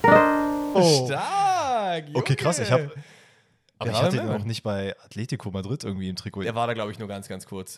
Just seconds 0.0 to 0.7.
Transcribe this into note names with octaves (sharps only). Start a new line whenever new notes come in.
D4 A#4 C5 D#5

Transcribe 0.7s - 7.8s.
Stark! Okay, krass, ich habe. Aber Der ich hatte ihn auch nicht bei Atletico Madrid irgendwie im Trikot. Der war da, glaube ich, nur ganz, ganz kurz.